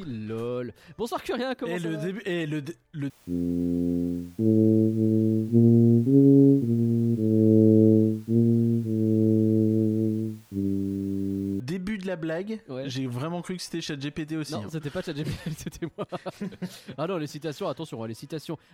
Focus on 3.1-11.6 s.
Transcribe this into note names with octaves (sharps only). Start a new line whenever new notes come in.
F2
A2
A2
A#2
C#3
A#2
A2
A#2
A2
G2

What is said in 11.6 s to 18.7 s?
début de la blague, Ouais. j'ai vraiment cru que c'était ChatGPT aussi. Non, hein. c'était pas ChatGPT, c'était moi. ah non, les citations, attention, hein, les citations